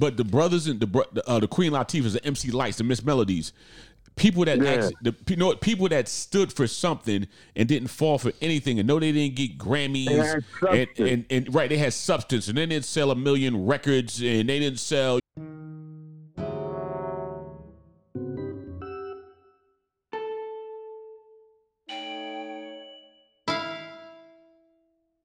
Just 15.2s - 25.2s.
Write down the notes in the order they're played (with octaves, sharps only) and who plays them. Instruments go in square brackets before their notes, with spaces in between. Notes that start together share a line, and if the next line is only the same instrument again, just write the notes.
[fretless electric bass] D#3
[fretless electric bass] D2 G#2 [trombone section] C3 F#3 [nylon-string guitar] E3 G#3 E4
[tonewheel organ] G#2 C#3 B3 C4 F#4
G2 C#4 D#4 G4 B5
C#4
F2 C#4
G4 F#5 E6
[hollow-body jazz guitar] A4
[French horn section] A3 D#4 [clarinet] C#5 [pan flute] G5 [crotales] F#7
[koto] E4 F5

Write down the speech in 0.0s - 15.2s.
but the brothers and the bro- the, uh, the Queen Latifahs, the MC Lytes, the Miss Melodies, people that Yeah. actually, the you know what, people that stood for something and didn't fall for anything, and know they didn't get Grammys, and, and and right, they had substance, and they didn't sell a million records, and they didn't sell,